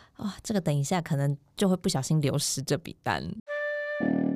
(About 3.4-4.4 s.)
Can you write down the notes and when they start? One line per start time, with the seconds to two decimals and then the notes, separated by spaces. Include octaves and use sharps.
3.48 D5
4.00 D#1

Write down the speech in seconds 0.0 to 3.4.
哇、哦，这个等一下可能就会不小心流失这笔单。